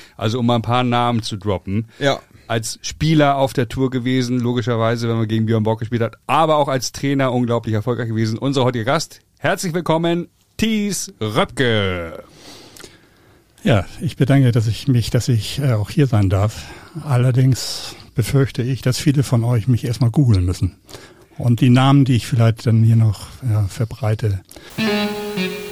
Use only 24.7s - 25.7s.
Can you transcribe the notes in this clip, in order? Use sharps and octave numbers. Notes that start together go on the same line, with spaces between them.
A3
G#3 G#4
F#3